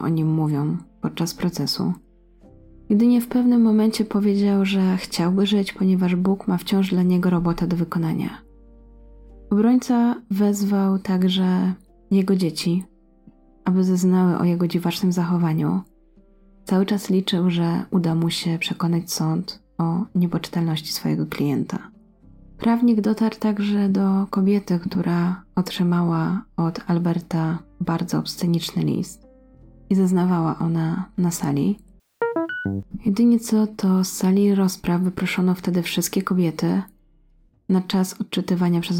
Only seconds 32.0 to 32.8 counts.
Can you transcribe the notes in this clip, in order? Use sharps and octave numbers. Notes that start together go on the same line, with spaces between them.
A#4
E4
F#6
G2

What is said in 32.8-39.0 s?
Jedynie co to z sali rozpraw wyproszono wtedy wszystkie kobiety na czas odczytywania przez